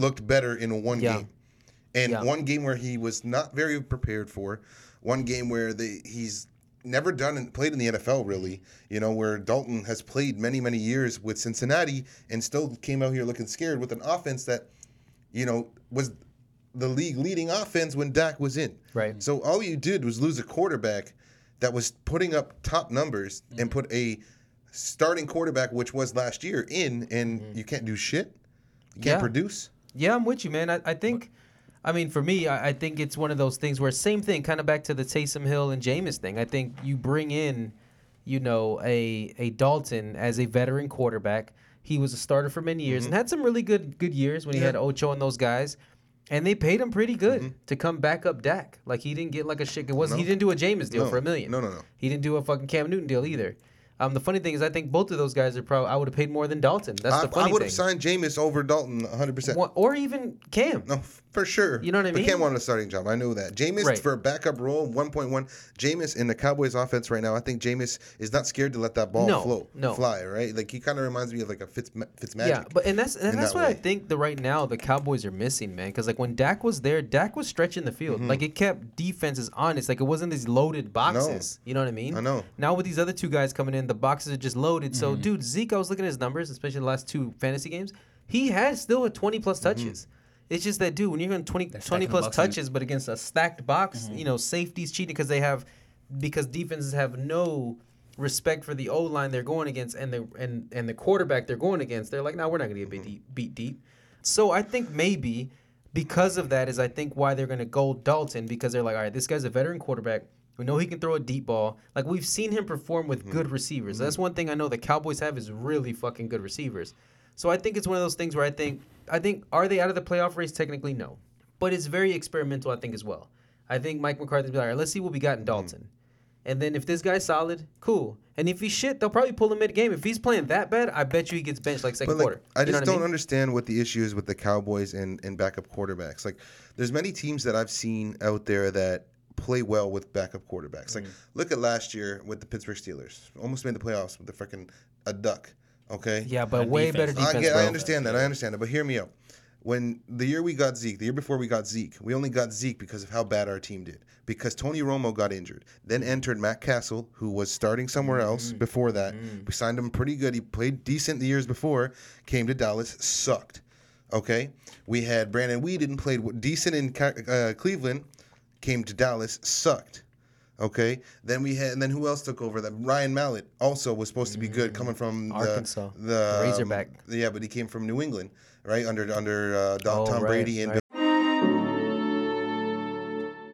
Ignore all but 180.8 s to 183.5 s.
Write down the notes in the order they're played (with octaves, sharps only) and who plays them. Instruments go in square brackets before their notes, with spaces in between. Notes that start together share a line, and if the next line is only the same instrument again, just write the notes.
[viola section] C4 D#4 A#5
[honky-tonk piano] A2 D3 F#3 [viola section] A4